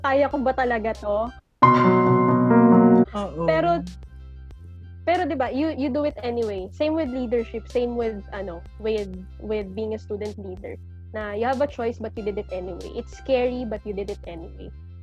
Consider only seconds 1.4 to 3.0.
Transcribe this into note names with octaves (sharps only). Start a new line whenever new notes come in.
B2 C6
F#3
B2
B2
A#3
F#3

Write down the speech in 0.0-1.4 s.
kaya ko ba talaga to?